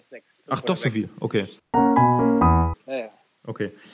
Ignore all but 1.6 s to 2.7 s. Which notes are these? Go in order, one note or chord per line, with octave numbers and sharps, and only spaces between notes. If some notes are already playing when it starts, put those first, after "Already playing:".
A#3 C#4 F#5 A#5
B2 G#5 B5
A#3 C#4
E2 B5 D#6